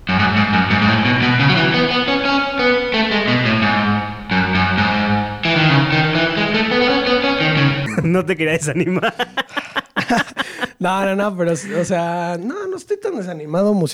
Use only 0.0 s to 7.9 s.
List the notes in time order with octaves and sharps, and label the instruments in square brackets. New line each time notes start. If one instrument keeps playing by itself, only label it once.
[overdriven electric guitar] F#2
G#2
G#2
F#2
G#2
G#2
A2
B2
B2
C#3
F#3
E3
B3
B3
C#4
C#4
B3
A3
G#3
B2
A2
G#2
F#2
F#2
G#2
E3
D#3
C#3
D#3
E3
G#3
A3
B3
B3
C#4
B3
C#4
D#3
C#3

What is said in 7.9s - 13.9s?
no te quería desanimar. no, no, no, pero, o sea, no, no estoy tan desanimado